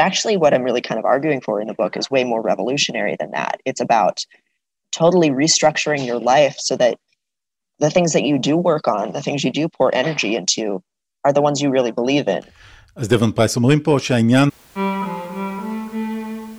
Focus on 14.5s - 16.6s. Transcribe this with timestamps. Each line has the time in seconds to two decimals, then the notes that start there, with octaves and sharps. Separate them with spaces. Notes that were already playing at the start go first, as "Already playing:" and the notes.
14.76 G3
15.05 F3
15.33 G3
15.61 A3
15.90 A3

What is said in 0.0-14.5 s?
actually, what I'm really kind of arguing for in the book is way more revolutionary than that. It's about totally restructuring your life so that the things that you do work on, the things you do pour energy into, are the ones you really believe in. אז דבון פרייס אומרים פה שהעניין